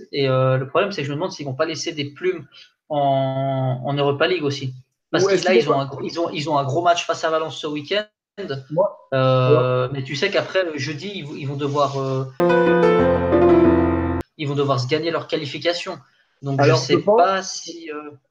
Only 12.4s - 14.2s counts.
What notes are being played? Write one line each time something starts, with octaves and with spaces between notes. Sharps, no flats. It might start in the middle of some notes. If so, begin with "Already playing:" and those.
Already playing: F3 C5
B4
F3 B4
A4
F1 C4
C4
F3 D4
F4
E4
F1